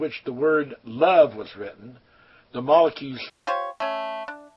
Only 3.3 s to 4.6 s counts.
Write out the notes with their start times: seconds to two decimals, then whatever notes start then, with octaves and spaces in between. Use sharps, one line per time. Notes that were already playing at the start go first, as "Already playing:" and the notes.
3.47 F4 G4 C5 C#5
3.80 A3 C#4
4.28 D4